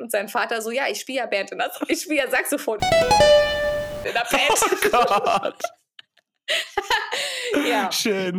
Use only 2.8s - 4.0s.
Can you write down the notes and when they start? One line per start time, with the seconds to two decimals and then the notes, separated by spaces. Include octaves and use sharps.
2.82 F#5
2.92 E5
3.01 B4
3.11 G#5
3.20 D5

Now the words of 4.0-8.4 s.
in der Oh Band. Gott. ja. Schön.